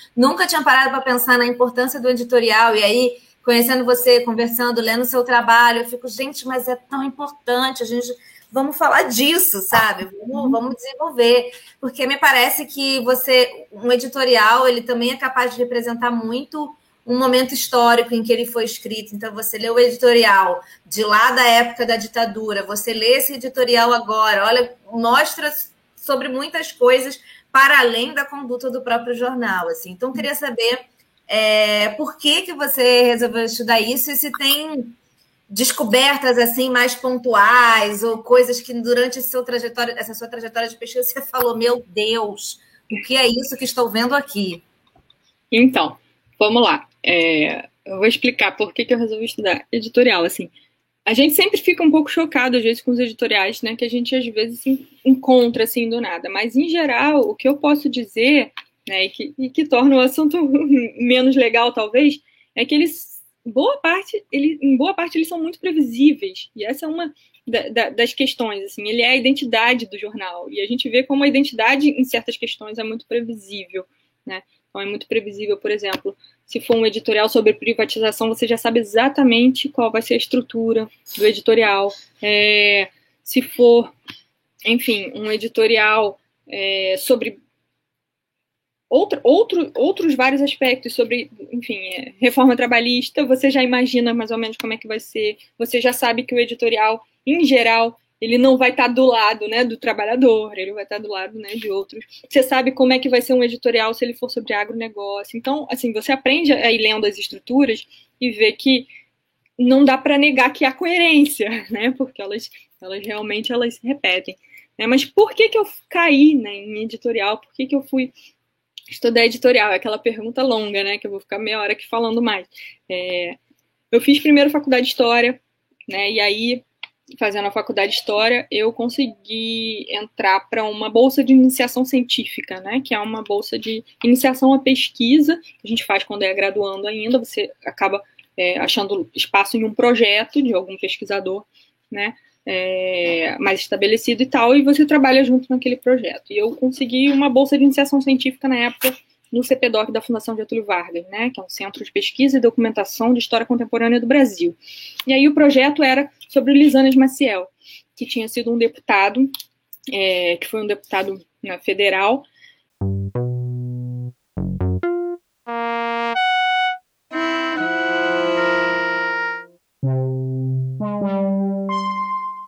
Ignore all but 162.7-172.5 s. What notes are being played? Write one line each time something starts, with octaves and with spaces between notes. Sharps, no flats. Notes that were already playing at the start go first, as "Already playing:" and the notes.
G2
B2
F#1
F#2
F4
A#3
F#5
C4 E4
F3 E4 F#5
A#4
C3
G#3
G3
C6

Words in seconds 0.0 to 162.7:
nunca tinha parado para pensar na importância do editorial. E aí, conhecendo você, conversando, lendo seu trabalho, eu fico, gente, mas é tão importante, a gente vamos falar disso, sabe? Vamos, vamos, desenvolver, porque me parece que você, um editorial, ele também é capaz de representar muito um momento histórico em que ele foi escrito. Então, você lê o editorial de lá da época da ditadura, você lê esse editorial agora, olha, mostra sobre muitas coisas para além da conduta do próprio jornal. Assim. Então, queria saber é, por que, que você resolveu estudar isso e se tem descobertas assim mais pontuais ou coisas que durante seu trajetória, essa sua trajetória de pesquisa você falou, meu Deus, o que é isso que estou vendo aqui? Então, vamos lá. É, eu vou explicar por que, que eu resolvi estudar editorial. Assim, a gente sempre fica um pouco chocado, às vezes, com os editoriais, né? Que a gente, às vezes, assim, encontra, assim, do nada. Mas, em geral, o que eu posso dizer, né? E que, e que torna o assunto menos legal, talvez, é que eles, boa parte, ele, em boa parte, eles são muito previsíveis. E essa é uma da, da, das questões, assim. Ele é a identidade do jornal. E a gente vê como a identidade, em certas questões, é muito previsível, né? Então, é muito previsível, por exemplo, se for um editorial sobre privatização, você já sabe exatamente qual vai ser a estrutura do editorial. É, se for, enfim, um editorial é, sobre outro, outro, outros vários aspectos sobre, enfim, é, reforma trabalhista, você já imagina mais ou menos como é que vai ser, você já sabe que o editorial, em geral, ele não vai estar tá do lado né, do trabalhador, ele vai estar tá do lado né, de outros. Você sabe como é que vai ser um editorial se ele for sobre agronegócio. Então, assim, você aprende a ir lendo as estruturas e vê que não dá para negar que há coerência, né? Porque elas, elas realmente elas se repetem. Né? Mas por que, que eu caí né, em editorial? Por que, que eu fui estudar editorial? É aquela pergunta longa, né? Que eu vou ficar meia hora aqui falando mais. É, eu fiz primeiro faculdade de História, né? E aí fazendo a faculdade de História, eu consegui entrar para uma bolsa de iniciação científica, né, que é uma bolsa de iniciação à pesquisa, que a gente faz quando é graduando ainda, você acaba é, achando espaço em um projeto de algum pesquisador, né, é, mais estabelecido e tal, e você trabalha junto naquele projeto. E eu consegui uma bolsa de iniciação científica na época no CPDOC da Fundação Getúlio Vargas, né, que é um centro de pesquisa e documentação de história contemporânea do Brasil. E aí o projeto era sobre o Lisanes Maciel, que tinha sido um deputado, é, que foi um deputado na federal,